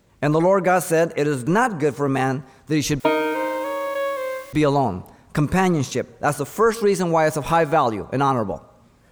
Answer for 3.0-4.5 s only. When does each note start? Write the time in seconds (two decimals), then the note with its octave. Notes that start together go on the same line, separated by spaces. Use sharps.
3.05 D#4 A#4
3.35 C5
3.64 C#5
3.95 C#5
4.17 C5